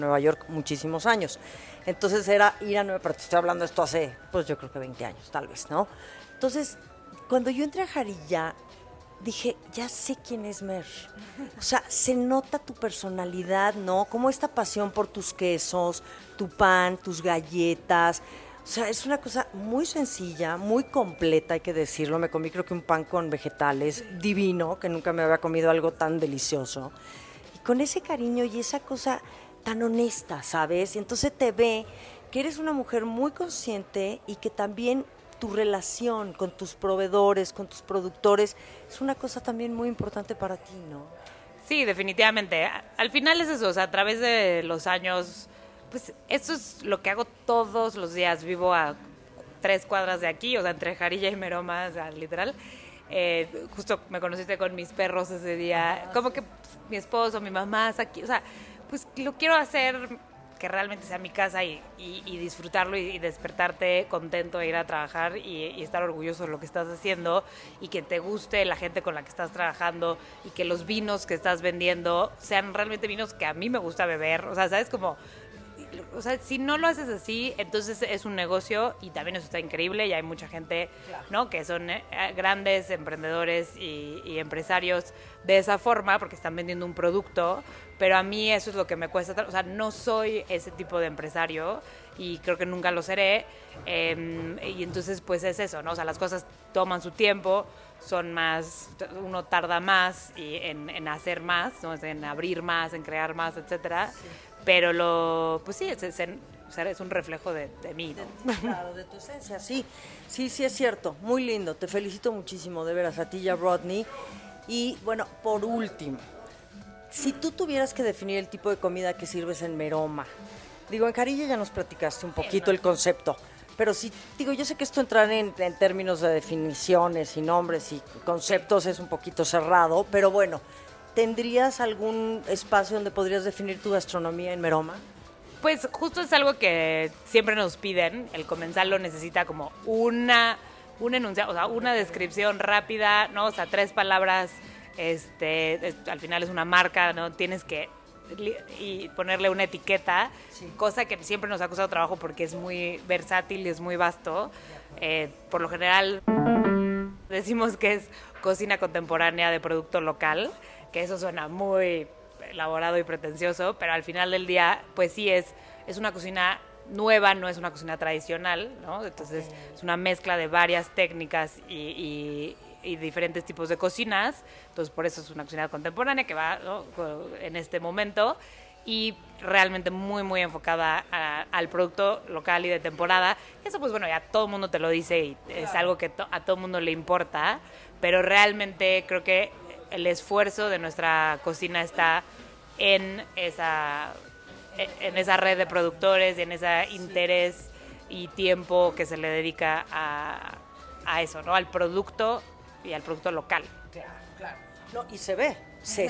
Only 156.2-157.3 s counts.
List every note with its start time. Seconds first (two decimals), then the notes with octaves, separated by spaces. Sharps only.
156.28 A3
156.37 D3
156.46 A#3
156.55 A3
156.64 G3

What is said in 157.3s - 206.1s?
decimos que es cocina contemporánea de producto local, que eso suena muy elaborado y pretencioso, pero al final del día, pues sí es, es una cocina nueva, no es una cocina tradicional, ¿no? Entonces es una mezcla de varias técnicas y, y- y diferentes tipos de cocinas, entonces por eso es una cocina contemporánea que va ¿no? En este momento y realmente muy, muy enfocada a- al producto local y de temporada. Eso pues bueno, ya todo el mundo te lo dice y es algo que to- a todo el mundo le importa, pero realmente creo que el esfuerzo de nuestra cocina está en esa, en esa red de productores y en ese interés y tiempo que se le dedica a, a eso, ¿no? Al producto y al producto local. No, y se ve, se